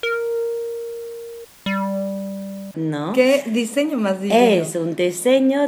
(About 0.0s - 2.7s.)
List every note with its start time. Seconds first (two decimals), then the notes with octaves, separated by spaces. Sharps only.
0.03 A#4
1.66 G3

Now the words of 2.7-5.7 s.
¿No? Qué diseño más divino. es un diseño